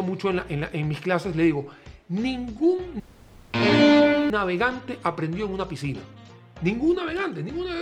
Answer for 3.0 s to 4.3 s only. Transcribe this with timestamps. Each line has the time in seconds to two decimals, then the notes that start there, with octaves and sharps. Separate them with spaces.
3.55 A#2
3.62 G#3
3.68 D4